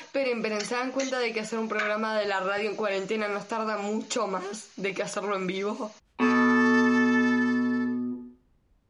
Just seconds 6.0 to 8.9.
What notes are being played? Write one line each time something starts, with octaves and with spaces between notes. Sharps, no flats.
B2 A4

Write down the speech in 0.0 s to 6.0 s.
Esperen, esperen, ¿se dan cuenta de que hacer un programa de la radio en cuarentena nos tarda mucho más de que hacerlo en vivo?